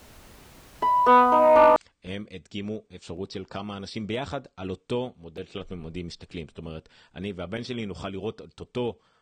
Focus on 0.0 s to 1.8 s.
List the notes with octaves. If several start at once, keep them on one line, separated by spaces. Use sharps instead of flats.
B5
B3
D#4
D4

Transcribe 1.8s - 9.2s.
הם הדגימו אפשרות של כמה אנשים ביחד על אותו מודל תלת ממודים מסתכלים זאת אומרת אני והבן שלי נוכל לראות את אותו